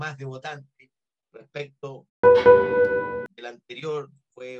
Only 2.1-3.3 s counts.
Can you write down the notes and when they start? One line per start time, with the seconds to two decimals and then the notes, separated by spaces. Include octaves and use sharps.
2.23 B4
2.46 B4